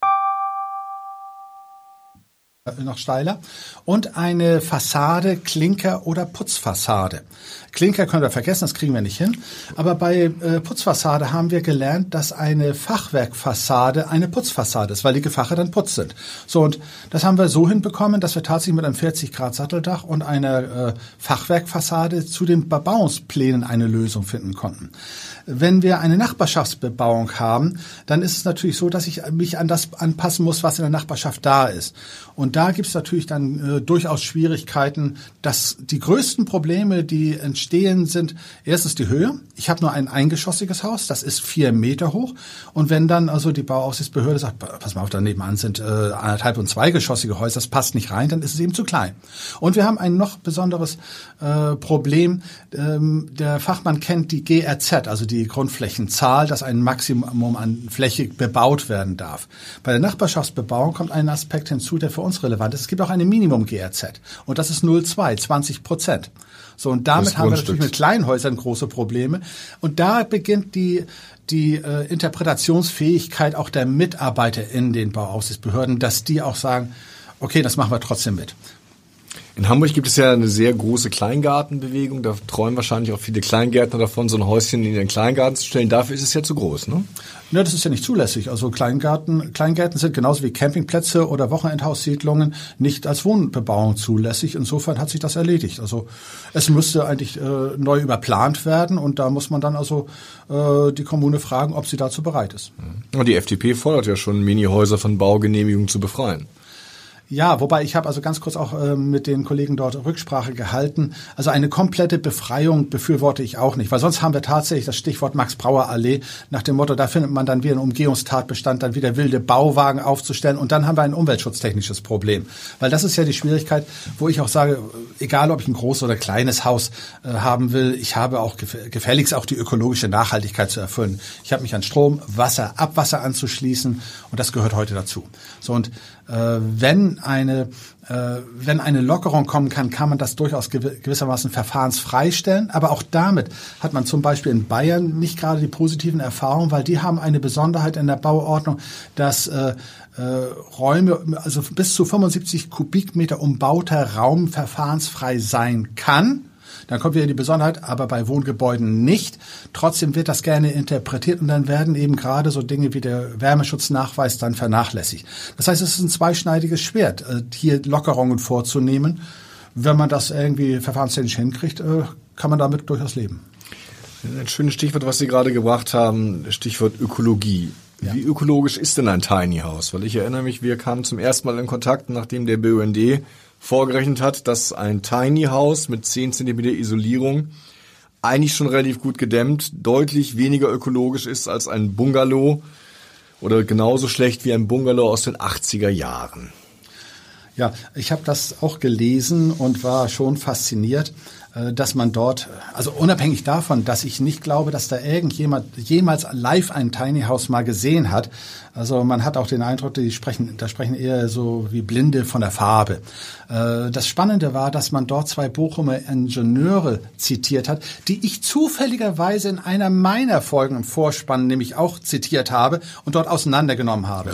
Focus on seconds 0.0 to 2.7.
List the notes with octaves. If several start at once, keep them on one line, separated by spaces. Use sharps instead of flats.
G5 D6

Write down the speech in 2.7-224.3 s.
noch steiler und eine Fassade, Klinker oder Putzfassade. Klinker können wir vergessen, das kriegen wir nicht hin. Aber bei äh, Putzfassade haben wir gelernt, dass eine Fachwerkfassade eine Putzfassade ist, weil die Gefache dann Putz sind. So, und das haben wir so hinbekommen, dass wir tatsächlich mit einem 40 Grad Satteldach und einer äh, Fachwerkfassade zu den Bebauungsplänen eine Lösung finden konnten. Wenn wir eine Nachbarschaftsbebauung haben, dann ist es natürlich so, dass ich mich an das anpassen muss, was in der Nachbarschaft da ist. Und da gibt es natürlich dann äh, durchaus Schwierigkeiten, dass die größten Probleme, die entstehen, sind erstens die Höhe. Ich habe nur ein eingeschossiges Haus, das ist vier Meter hoch. Und wenn dann also die Bauaufsichtsbehörde sagt, pass mal auf, da nebenan sind äh, anderthalb und zweigeschossige Häuser, das passt nicht rein, dann ist es eben zu klein. Und wir haben ein noch besonderes äh, Problem. Ähm, der Fachmann kennt die GRZ, also die Grundflächenzahl, dass ein Maximum an Fläche bebaut werden darf. Bei der Nachbarschaftsbebauung kommt ein Aspekt hinzu, der für uns relevant ist. Es gibt auch eine Minimum-GRZ und das ist 0,2, 20 Prozent. So, und damit haben wir natürlich mit Kleinhäusern große Probleme. Und da beginnt die, die äh, Interpretationsfähigkeit auch der Mitarbeiter in den Bauaufsichtsbehörden, dass die auch sagen, okay, das machen wir trotzdem mit. In Hamburg gibt es ja eine sehr große Kleingartenbewegung. Da träumen wahrscheinlich auch viele Kleingärtner davon, so ein Häuschen in ihren Kleingarten zu stellen. Dafür ist es ja zu groß, ne? Ja, das ist ja nicht zulässig. Also Kleingarten, Kleingärten sind genauso wie Campingplätze oder Wochenendhaussiedlungen nicht als Wohnbebauung zulässig. Insofern hat sich das erledigt. Also es müsste eigentlich äh, neu überplant werden und da muss man dann also äh, die Kommune fragen, ob sie dazu bereit ist. Und die FDP fordert ja schon, Minihäuser von Baugenehmigungen zu befreien. Ja, wobei ich habe also ganz kurz auch äh, mit den Kollegen dort Rücksprache gehalten. Also eine komplette Befreiung befürworte ich auch nicht, weil sonst haben wir tatsächlich das Stichwort Max-Brauer-Allee nach dem Motto, da findet man dann wieder einen Umgehungstatbestand, dann wieder wilde Bauwagen aufzustellen und dann haben wir ein umweltschutztechnisches Problem. Weil das ist ja die Schwierigkeit, wo ich auch sage, egal ob ich ein großes oder kleines Haus äh, haben will, ich habe auch gefälligst auch die ökologische Nachhaltigkeit zu erfüllen. Ich habe mich an Strom, Wasser, Abwasser anzuschließen und das gehört heute dazu. So und wenn eine äh, wenn eine Lockerung kommen kann, kann man das durchaus gewissermaßen verfahrensfrei stellen. Aber auch damit hat man zum Beispiel in Bayern nicht gerade die positiven Erfahrungen, weil die haben eine Besonderheit in der Bauordnung, dass äh, äh, Räume, also bis zu 75 Kubikmeter umbauter Raum verfahrensfrei sein kann dann kommt wieder die Besonderheit, aber bei Wohngebäuden nicht. Trotzdem wird das gerne interpretiert und dann werden eben gerade so Dinge wie der Wärmeschutznachweis dann vernachlässigt. Das heißt, es ist ein zweischneidiges Schwert, äh, hier Lockerungen vorzunehmen. Wenn man das irgendwie verfahrenstechnisch hinkriegt, äh, kann man damit durchaus leben. Ein schönes Stichwort, was Sie gerade gebracht haben, Stichwort Ökologie. Ja. Wie ökologisch ist denn ein Tiny House? Weil ich erinnere mich, wir kamen zum ersten Mal in Kontakt, nachdem der BUND vorgerechnet hat, dass ein Tiny House mit 10 cm Isolierung eigentlich schon relativ gut gedämmt, deutlich weniger ökologisch ist als ein Bungalow oder genauso schlecht wie ein Bungalow aus den 80er Jahren. Ja, ich habe das auch gelesen und war schon fasziniert. Äh, dass man dort, also unabhängig davon, dass ich nicht glaube, dass da irgendjemand jemals live ein Tiny House mal gesehen hat. Also man hat auch den Eindruck, die sprechen, da sprechen eher so wie Blinde von der Farbe. Äh, das Spannende war, dass man dort zwei Bochumer Ingenieure zitiert hat, die ich zufälligerweise in einer meiner Folgen im Vorspann nämlich auch zitiert habe und dort auseinandergenommen habe.